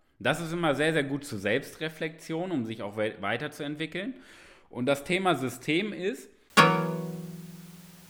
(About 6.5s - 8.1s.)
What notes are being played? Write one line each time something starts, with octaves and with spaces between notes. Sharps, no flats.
E3 F#3 B3 A#4 C#5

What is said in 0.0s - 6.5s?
Das ist immer sehr, sehr gut zur Selbstreflexion, um sich auch weiterzuentwickeln. Und das Thema System ist,